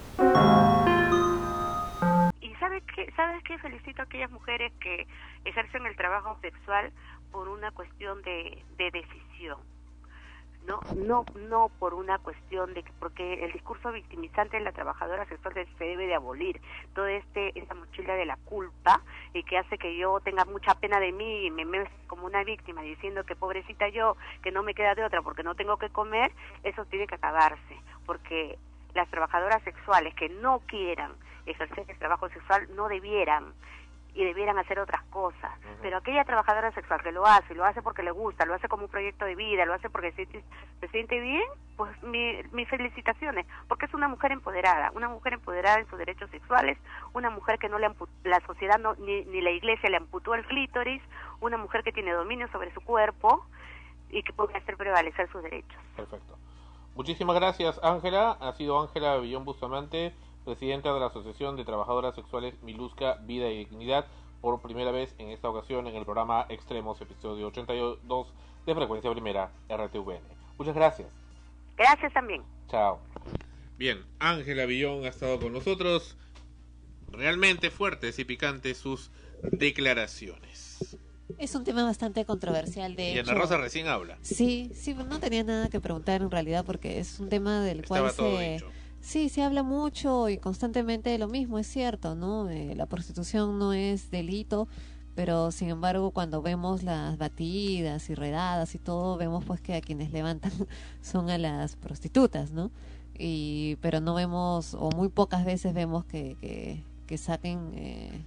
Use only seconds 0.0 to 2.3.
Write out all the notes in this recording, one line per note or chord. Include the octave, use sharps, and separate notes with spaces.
C4 F#4
D#2 G#2 C#6
F4
D#6
F3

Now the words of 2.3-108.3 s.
Y ¿sabes qué? ¿Sabes qué? Felicito a aquellas mujeres que ejercen el trabajo sexual por una cuestión de, de decisión. No, no, no por una cuestión de porque el discurso victimizante de la trabajadora sexual se debe de abolir. Todo este esta mochila de la culpa y que hace que yo tenga mucha pena de mí y me me como una víctima diciendo que pobrecita yo, que no me queda de otra porque no tengo que comer, eso tiene que acabarse, porque las trabajadoras sexuales que no quieran ejercer el trabajo sexual no debieran y debieran hacer otras cosas. Pero aquella trabajadora sexual que lo hace, lo hace porque le gusta, lo hace como un proyecto de vida, lo hace porque se, siente- se siente bien, pues mi, mis felicitaciones, porque es una mujer empoderada, una mujer empoderada en sus derechos sexuales, una mujer que no le la sociedad no, ni, ni la iglesia le amputó el clítoris, una mujer que tiene dominio sobre su cuerpo y que puede hacer prevalecer sus derechos. Perfecto. Muchísimas gracias, Ángela. Ha sido Ángela Villón Bustamante, presidenta de la Asociación de Trabajadoras Sexuales Milusca Vida y Dignidad, por primera vez en esta ocasión en el programa Extremos, episodio 82 de Frecuencia Primera, RTVN. Muchas gracias. Gracias también. Chao. Bien, Ángela Villón ha estado con nosotros. Realmente fuertes y picantes sus declaraciones. Es un tema bastante controversial, de Y hecho. Ana Rosa recién habla. Sí, sí, no tenía nada que preguntar en realidad porque es un tema del Estaba cual todo se... dicho. Sí, se habla mucho y constantemente de lo mismo, es cierto, ¿no? Eh, la prostitución no es delito, pero sin embargo cuando vemos las batidas y redadas y todo vemos pues que a quienes levantan son a las prostitutas no y pero no vemos o muy pocas veces vemos que, que, que saquen eh,